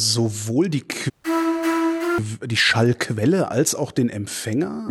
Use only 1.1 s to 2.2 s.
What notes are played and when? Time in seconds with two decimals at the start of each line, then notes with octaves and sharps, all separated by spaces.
1.26 E4
1.64 E4
2.01 F4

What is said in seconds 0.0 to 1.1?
Sowohl die,